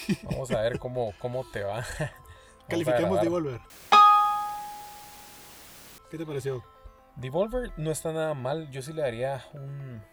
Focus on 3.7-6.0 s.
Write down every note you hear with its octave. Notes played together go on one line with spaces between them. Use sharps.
G#5 D#6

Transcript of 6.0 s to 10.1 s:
¿Qué te pareció? Devolver no está nada mal. Yo sí le daría un.